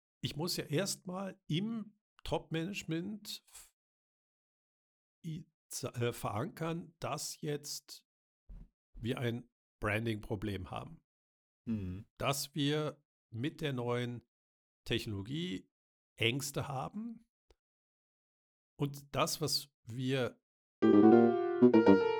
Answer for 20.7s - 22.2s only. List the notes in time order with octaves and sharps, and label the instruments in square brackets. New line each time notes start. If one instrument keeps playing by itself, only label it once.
[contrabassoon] A2 [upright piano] G4
[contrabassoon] G#2 [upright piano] G4
[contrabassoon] A2 [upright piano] F#4
[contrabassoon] A#2 [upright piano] F4
[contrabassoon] B2
[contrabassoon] A2 [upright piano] A#4
[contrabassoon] G2 [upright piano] A#4
[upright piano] A4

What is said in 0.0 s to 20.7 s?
ich muss ja erstmal im Top-Management verankern, dass jetzt wir ein Branding-Problem haben. Mhm. Dass wir mit der neuen Technologie Ängste haben und das, was wir